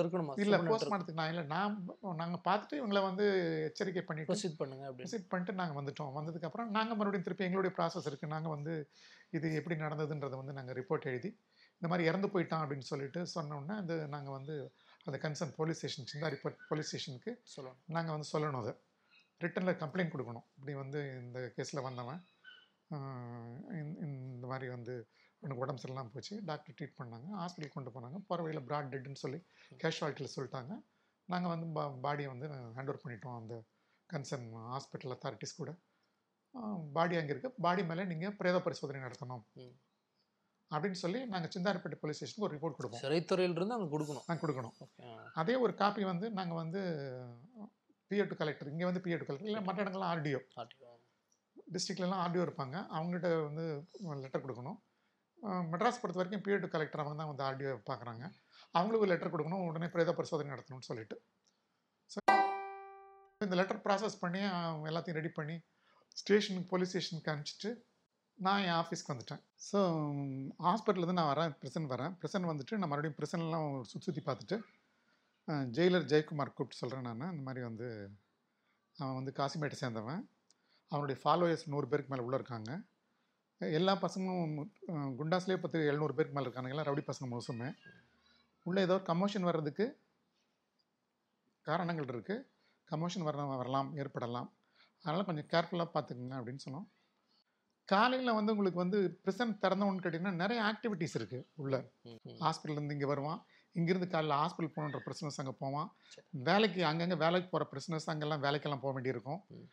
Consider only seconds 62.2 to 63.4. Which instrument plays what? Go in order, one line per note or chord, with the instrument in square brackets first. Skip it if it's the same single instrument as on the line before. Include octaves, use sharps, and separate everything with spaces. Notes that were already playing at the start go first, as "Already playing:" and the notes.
[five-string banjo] G4 B5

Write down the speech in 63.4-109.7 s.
இந்த லெட்டர் ப்ராசஸ் பண்ணி அவங்க எல்லாத்தையும் ரெடி பண்ணி ஸ்டேஷனுக்கு போலீஸ் ஸ்டேஷனுக்கு அனுப்பிச்சிட்டு நான் என் ஆஃபீஸ்க்கு வந்துட்டேன். ஸோ ஹாஸ்பிட்டலேருந்து நான் வரேன். ப்ரெசன்ட் வரேன். ப்ரெசன்ட் வந்துட்டு நான் மறுபடியும் ப்ரெசன்ட்லாம் சுற்றி சுற்றி பார்த்துட்டு ஜெயிலர் ஜெயக்குமார் கூப்பிட்டு சொல்கிறேன் நான். இந்த மாதிரி வந்து அவன் வந்து காசிமேட்டை சேர்ந்தவன். அவனுடைய ஃபாலோயர்ஸ் நூறு பேருக்கு மேலே உள்ளே இருக்காங்க. எல்லா பசங்களும் குண்டாஸ்லேயே பத்து எழுநூறு பேருக்கு மேலே இருக்காங்க எல்லாம் ரவுடி பசங்க முழுசுமே உள்ளே ஏதோ ஒரு கமோஷன் வர்றதுக்கு காரணங்கள் இருக்குது கமோஷன் வர வரலாம் ஏற்படலாம். அதனால் கொஞ்சம் கேர்ஃபுல்லாக பார்த்துக்குங்க அப்படின்னு சொன்னோம். காலையில் வந்து உங்களுக்கு வந்து ப்ரிசன்ட் திறந்தவொன்னு கேட்டிங்கன்னா நிறைய ஆக்டிவிட்டீஸ் இருக்குது உள்ள. ஹாஸ்பிட்டல்லேருந்து இங்கே வருவான். இங்கேருந்து காலையில் ஹாஸ்பிட்டல் போகணுன்ற பிரச்சனஸ் அங்கே போவான். வேலைக்கு அங்கங்கே வேலைக்கு போகிற பிரச்சனஸ் அங்கெல்லாம் வேலைக்கெல்லாம் போக வேண்டியிருக்கும்.